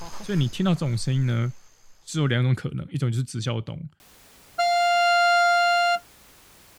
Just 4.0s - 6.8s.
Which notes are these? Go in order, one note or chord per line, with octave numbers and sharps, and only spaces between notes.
F5 F6